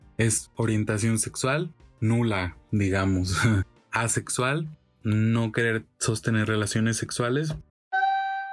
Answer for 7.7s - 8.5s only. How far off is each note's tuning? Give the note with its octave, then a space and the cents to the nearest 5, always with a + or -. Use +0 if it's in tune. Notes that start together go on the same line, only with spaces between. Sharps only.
G5 -15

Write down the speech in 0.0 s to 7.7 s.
Es orientación sexual nula, digamos. Asexual, no querer sostener relaciones sexuales